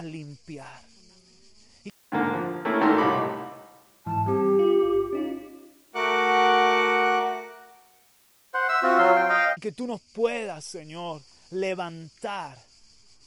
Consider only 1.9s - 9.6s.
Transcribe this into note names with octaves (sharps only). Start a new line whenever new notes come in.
G#2 D3 A#3
F3
A3 A#3 C#4 E4
G#1 D#3 A4 A#4 A#5 C6
C2 A2 D#4 G4 B5 D6
G#2 E3 A5
G3 C4 G4
F4
G1 F4
C#4 D#4 F4
A3 F#4 A#4 F#5 D6 F#6
C5 F#5
E5 E6
C4 F4 F#4
F#3 F4 C6
G5
D#5 F5 G5